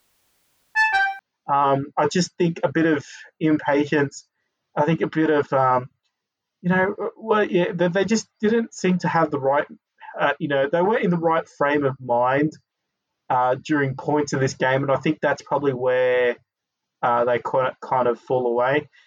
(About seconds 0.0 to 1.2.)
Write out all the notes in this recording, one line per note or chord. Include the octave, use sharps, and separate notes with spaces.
A5
G5